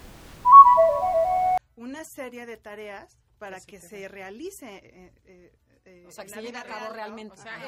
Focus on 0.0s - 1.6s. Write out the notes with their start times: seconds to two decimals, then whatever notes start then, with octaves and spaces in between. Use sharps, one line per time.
0.45 B5
0.52 C#6
0.64 B5
0.77 E5
0.88 D5
1.01 F#5
1.13 E5
1.24 F#5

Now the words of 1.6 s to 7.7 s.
una serie de tareas para que se realice. eh, eh, eh, O sea, que en se la lleve vida a cabo real, ¿no? realmente. O sea, Ajá.